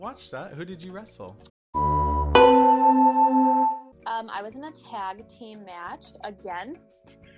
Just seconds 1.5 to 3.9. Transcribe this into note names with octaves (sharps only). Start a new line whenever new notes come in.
D2 B5
C4 B4 A5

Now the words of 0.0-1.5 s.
watched that. Who did you wrestle?